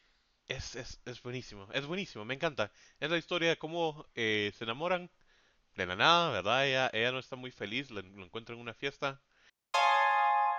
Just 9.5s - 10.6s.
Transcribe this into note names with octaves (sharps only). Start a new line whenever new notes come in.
C#5 F5 G#5 A5 C6 D#6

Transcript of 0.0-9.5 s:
Es, es, es buenísimo, es buenísimo, me encanta. Es la historia de cómo eh, se enamoran de la nada, ¿verdad? Ella, ella no está muy feliz, lo, encuentra en una fiesta.